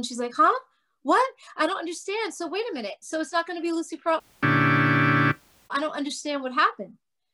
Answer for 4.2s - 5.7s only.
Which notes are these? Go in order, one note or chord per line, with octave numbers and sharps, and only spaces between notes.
A#2 D3 C#4 D4 E4 G4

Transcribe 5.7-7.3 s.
I don't understand what happened.